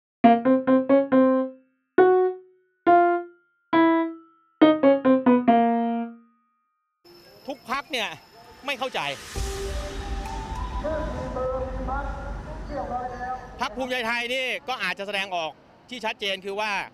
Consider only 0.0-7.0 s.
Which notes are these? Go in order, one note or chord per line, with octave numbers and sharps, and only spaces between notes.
A#3
C4
C4
C#4
C4
F#4
F4
E4
D#4
C#4
C4
B3
A#3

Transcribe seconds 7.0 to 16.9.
ทุกพักเนี่ยไม่เข้าใจพักภูมิใจไทยนี่ก็อาจจะแสดงออกที่ชัดเจนคือว่า